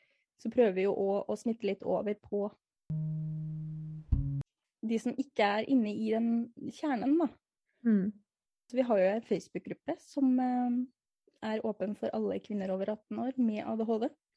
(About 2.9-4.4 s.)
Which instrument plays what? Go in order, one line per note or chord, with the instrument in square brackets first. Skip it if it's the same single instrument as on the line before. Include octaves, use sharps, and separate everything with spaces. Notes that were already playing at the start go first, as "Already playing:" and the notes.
Already playing: [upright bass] D#3
C#3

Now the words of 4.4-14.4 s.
de som ikke er inne i den kjernen, da. Mm. Så vi har jo en Facebook-gruppe som eh, er åpen for alle kvinner over 18 år med ADHD.